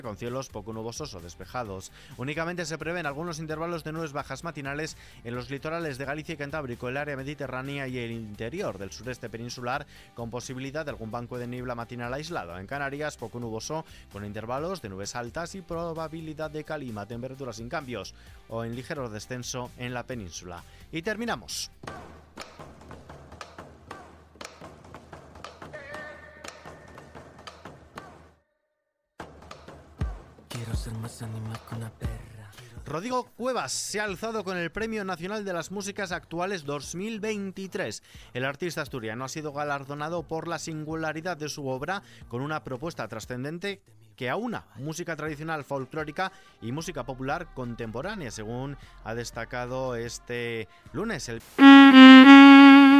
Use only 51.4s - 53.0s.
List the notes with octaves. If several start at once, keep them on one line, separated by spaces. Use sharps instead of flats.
C#4
C4
C#4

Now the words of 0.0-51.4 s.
con cielos poco nubosos o despejados. Únicamente se prevén algunos intervalos de nubes bajas matinales en los litorales de Galicia y Cantábrico, el área mediterránea y el interior del sureste peninsular con posibilidad de algún banco de niebla matinal aislado. En Canarias poco nuboso con intervalos de nubes altas y probabilidad de calima, temperaturas sin cambios o en ligero descenso en la península. Y terminamos. Mas anima con la perra Rodrigo Cuevas se ha alzado con el Premio Nacional de las Músicas Actuales 2023. El artista asturiano ha sido galardonado por la singularidad de su obra con una propuesta trascendente que aúna música tradicional folclórica y música popular contemporánea, según ha destacado este lunes el